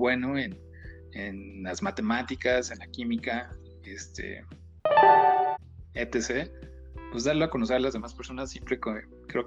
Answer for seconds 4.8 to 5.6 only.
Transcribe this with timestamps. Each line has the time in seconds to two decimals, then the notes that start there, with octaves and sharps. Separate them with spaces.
4.85 D#5
4.91 D5
4.97 A5
5.03 G4
5.09 F#5